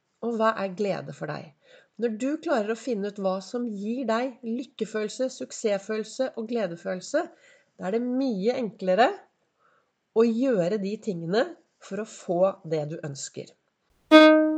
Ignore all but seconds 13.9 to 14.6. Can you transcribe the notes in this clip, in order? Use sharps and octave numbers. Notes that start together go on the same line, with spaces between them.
D#4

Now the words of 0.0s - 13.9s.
Og hva er glede for deg? Når du klarer å finne ut hva som gir deg lykkefølelse, suksessfølelse og gledefølelse, da er det mye enklere å gjøre de tingene for å få det du ønsker.